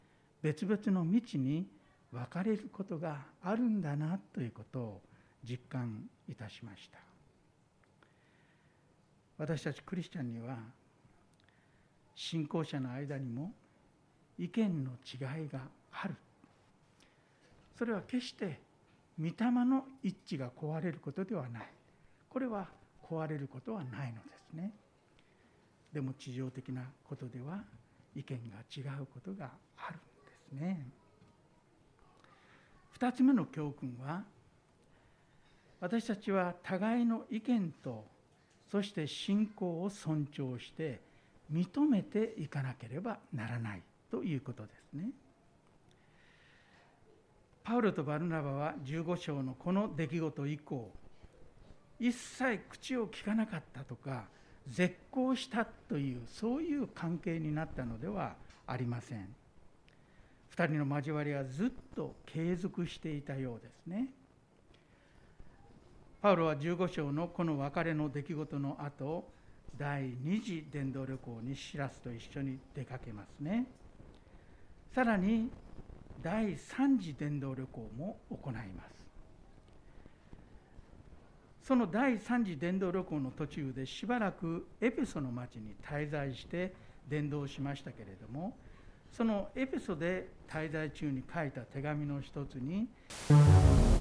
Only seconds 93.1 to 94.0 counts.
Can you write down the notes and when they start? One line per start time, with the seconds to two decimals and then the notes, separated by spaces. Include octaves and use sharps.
93.30 D3
93.47 F#2
93.63 C#2
93.77 D#1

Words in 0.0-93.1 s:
別々の道に分かれることがあるんだなということを実感いたしました。私たちクリスチャンには信仰者の間にも意見の違いがある。それは決して御霊の一致が壊れることではない。これは壊れることはないのですね。でも地上的なことでは意見が違うことがあるんですね 2つ目の教訓は 私たちは互いの意見とそして信仰を尊重して認めていかなければならないということですね。パウロとバルナバは15章のこの出来事以降 一切口を聞かなかったとか絶交したというそういう関係になったのではありません。2人の交わりはずっと継続していたようですね。パウロは15章のこの別れの出来事の後 第2次伝道旅行にシラスと一緒に出かけますね。さらに 第3次伝道旅行も行います。その第3次伝道旅行の途中でしばらくエペソの町に滞在して 伝道しましたけれどもそのエペソで滞在中に書いた手紙の一つに